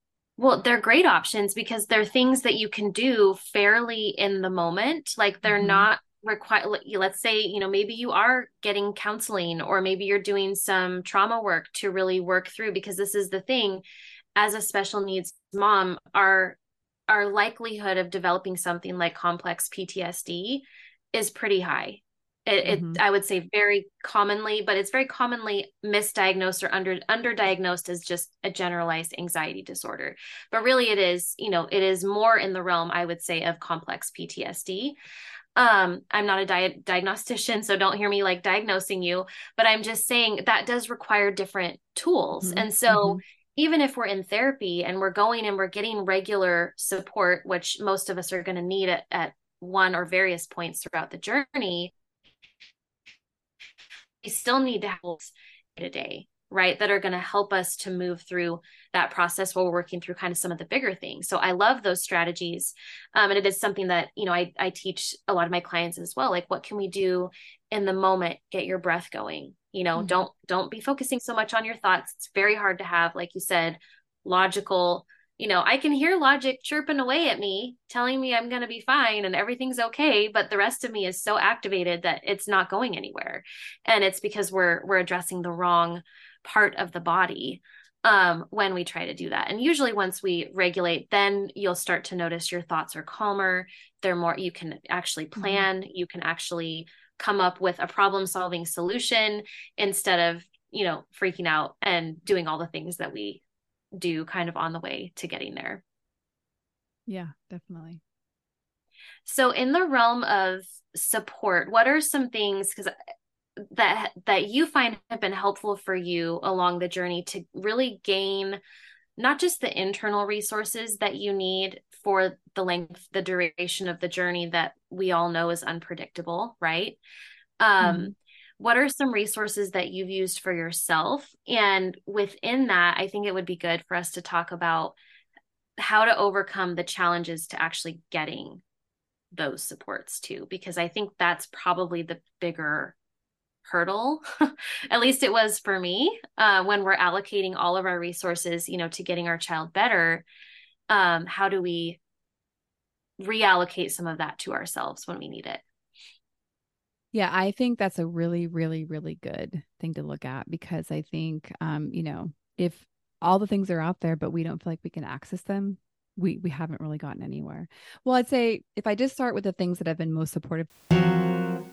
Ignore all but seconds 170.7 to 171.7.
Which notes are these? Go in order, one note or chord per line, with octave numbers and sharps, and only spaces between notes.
F3 F#3 C4 F#4 A#4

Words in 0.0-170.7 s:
Well, they're great options because they're things that you can do fairly in the moment. Like they're mm-hmm. not require let's say you know maybe you are getting counseling or maybe you're doing some trauma work to really work through because this is the thing as a special needs mom our our likelihood of developing something like complex PTSD is pretty high. It, mm-hmm. it, I would say very commonly, but it's very commonly misdiagnosed or under underdiagnosed as just a generalized anxiety disorder. But really, it is you know it is more in the realm I would say of complex PTSD. Um, I'm not a di- diagnostician, so don't hear me like diagnosing you, but I'm just saying that does require different tools, mm-hmm. and so. Mm-hmm even if we're in therapy and we're going and we're getting regular support, which most of us are going to need at, at one or various points throughout the journey, we still need to have to day, right? That are going to help us to move through that process while we're working through kind of some of the bigger things. So I love those strategies. Um, and it is something that, you know, I, I teach a lot of my clients as well. Like, what can we do in the moment? Get your breath going you know mm-hmm. don't don't be focusing so much on your thoughts it's very hard to have like you said logical you know i can hear logic chirping away at me telling me i'm going to be fine and everything's okay but the rest of me is so activated that it's not going anywhere and it's because we're we're addressing the wrong part of the body um, when we try to do that. And usually, once we regulate, then you'll start to notice your thoughts are calmer. They're more, you can actually mm-hmm. plan, mm-hmm. you can actually come up with a problem solving solution instead of you know freaking out and doing all the things that we do kind of on the way to getting there. Yeah, definitely. So in the realm of support, what are some things cuz that that you find have been helpful for you along the journey to really gain not just the internal resources that you need for the length the duration of the journey that we all know is unpredictable right um mm-hmm. what are some resources that you've used for yourself and within that i think it would be good for us to talk about how to overcome the challenges to actually getting those supports too because i think that's probably the bigger hurdle. At least it was for me uh, when we're allocating all of our resources you know to getting our child better um, how do we reallocate some of that to ourselves when we need it? Yeah i think that's a really really really good thing to look at because i think um, you know if all the things are out there but we don't feel like we can access them we we haven't really gotten anywhere. Well, I'd say if I just start with the things that have been most supportive